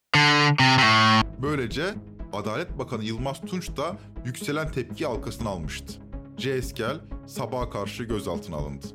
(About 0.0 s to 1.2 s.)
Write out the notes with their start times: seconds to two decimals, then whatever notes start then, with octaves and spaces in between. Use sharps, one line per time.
0.15 D3
0.60 C3
0.78 C3
0.82 A2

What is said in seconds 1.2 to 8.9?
Böylece Adalet Bakanı Yılmaz Tunç da yükselen tepki halkasını almıştı. CSGL sabaha karşı gözaltına alındı.